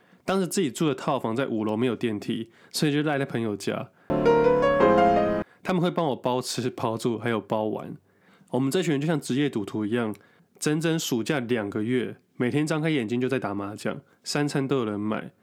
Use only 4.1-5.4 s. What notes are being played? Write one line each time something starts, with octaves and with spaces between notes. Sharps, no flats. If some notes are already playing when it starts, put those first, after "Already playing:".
Already playing: D3 F#3 A3 C4 F4
A#4
B4
C#5
A2 F3 G#3 C4 F4 C5
F5
D#5